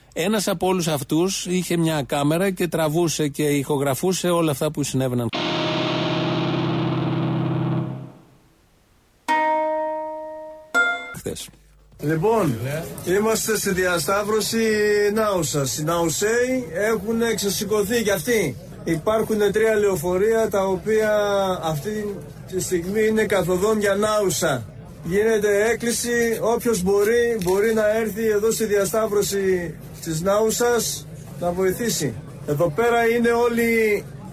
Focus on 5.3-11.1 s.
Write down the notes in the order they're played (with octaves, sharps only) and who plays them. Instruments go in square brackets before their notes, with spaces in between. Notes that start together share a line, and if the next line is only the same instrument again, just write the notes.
[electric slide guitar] C3 E3 G3 D#4 F4
[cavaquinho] D#4
F5